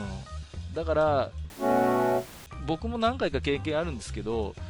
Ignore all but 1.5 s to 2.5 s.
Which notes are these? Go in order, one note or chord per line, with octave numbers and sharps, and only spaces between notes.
B2 A3 C#4 F#4